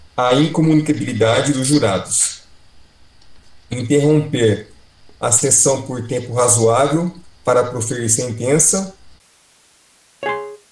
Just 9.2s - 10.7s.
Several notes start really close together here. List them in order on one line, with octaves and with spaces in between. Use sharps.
C#5 G#4 C6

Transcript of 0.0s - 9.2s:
a incomunicabilidade dos jurados. Interromper a sessão por tempo razoável para proferir sentença